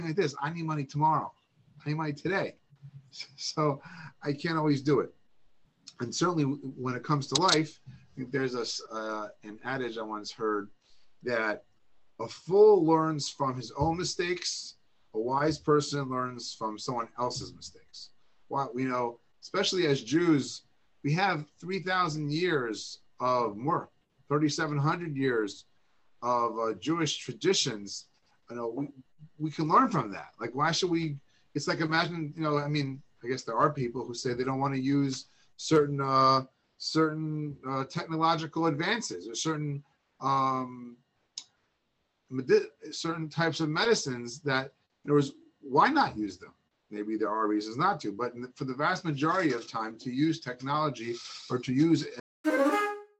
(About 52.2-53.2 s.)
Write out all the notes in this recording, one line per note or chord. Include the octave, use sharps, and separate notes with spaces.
D#4
C5
C#4
D4
G#4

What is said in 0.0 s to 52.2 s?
think like this, I need money tomorrow. I need money today. So I can't always do it. And certainly when it comes to life, there's a, uh, an adage I once heard that a fool learns from his own mistakes a wise person learns from someone else's mistakes. What we know, especially as Jews, we have 3,000 years of more, 3,700 years of uh, Jewish traditions. You know, we, we can learn from that. Like, why should we? It's like imagine, you know, I mean, I guess there are people who say they don't want to use certain uh, certain uh, technological advances or certain um, certain types of medicines that in other words, why not use them? Maybe there are reasons not to, but for the vast majority of time, to use technology or to use